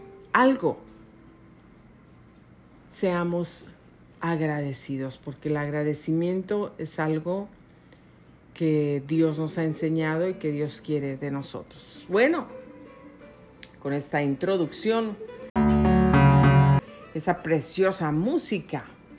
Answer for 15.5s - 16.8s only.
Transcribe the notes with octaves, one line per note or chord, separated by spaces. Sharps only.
D2
F#3
C#3
C#3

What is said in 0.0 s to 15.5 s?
algo. Seamos agradecidos, porque el agradecimiento es algo que Dios nos ha enseñado y que Dios quiere de nosotros. Bueno, con esta introducción,